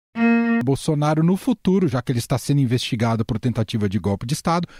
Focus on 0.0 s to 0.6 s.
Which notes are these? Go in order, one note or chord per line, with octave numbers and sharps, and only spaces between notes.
A#3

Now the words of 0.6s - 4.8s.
Bolsonaro, no futuro, já que ele está sendo investigado por tentativa de golpe de Estado,